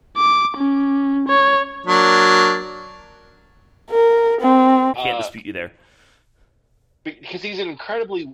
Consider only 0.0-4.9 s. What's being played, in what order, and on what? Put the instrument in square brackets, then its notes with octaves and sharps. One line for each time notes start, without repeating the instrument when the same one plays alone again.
[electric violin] D6
C#4
C#5
[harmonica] F#3 A#3 D4
[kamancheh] A#4
C4